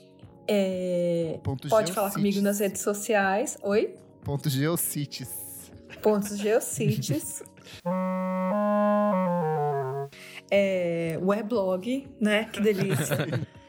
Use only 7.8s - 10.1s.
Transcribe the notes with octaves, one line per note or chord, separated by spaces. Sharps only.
F3
F#3
G#3
F#3
F3
D#3
D3
C#3
C3
C#3